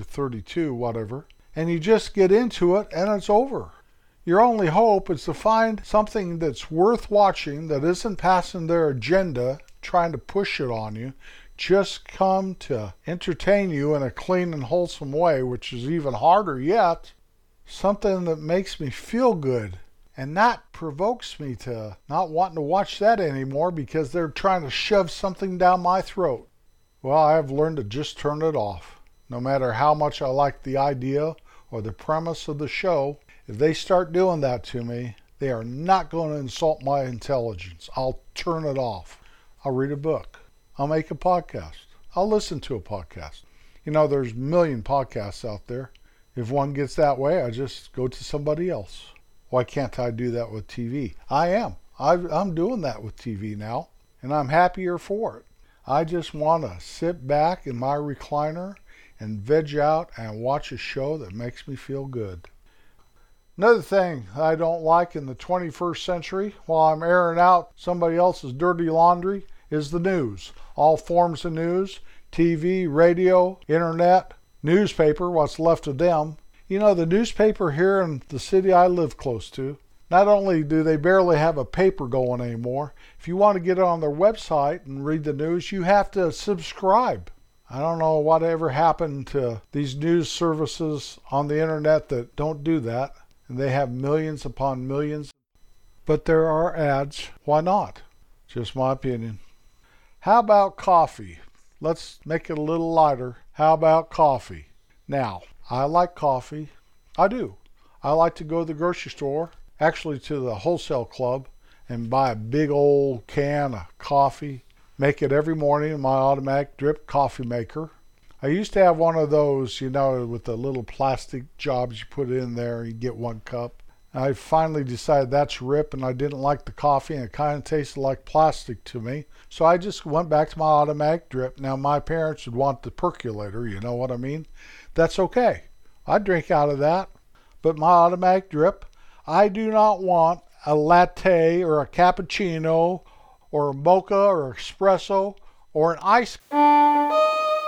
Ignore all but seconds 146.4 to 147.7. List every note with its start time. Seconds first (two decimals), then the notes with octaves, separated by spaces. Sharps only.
146.53 D4
147.11 D#5